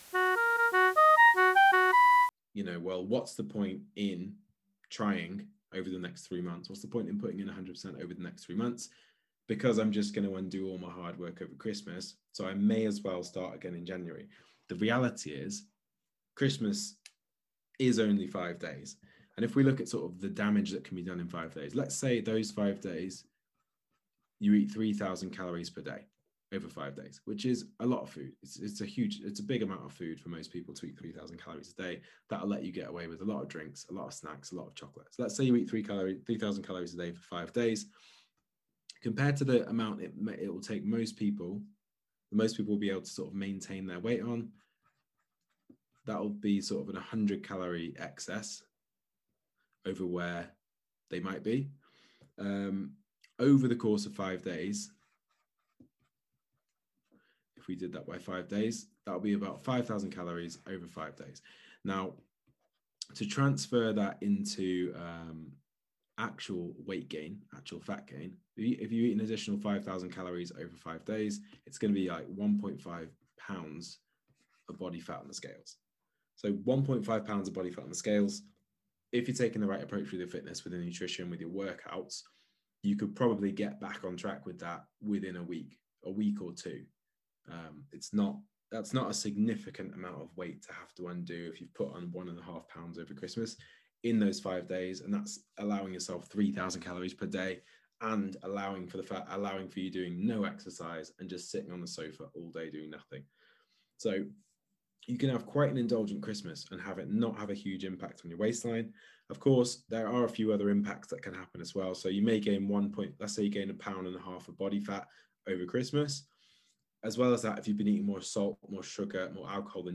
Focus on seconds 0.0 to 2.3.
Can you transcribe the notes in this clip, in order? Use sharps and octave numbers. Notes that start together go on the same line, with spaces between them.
F#4
A#4
A#4
F#4
D#5
A#5
F#4
G5
F#4
B5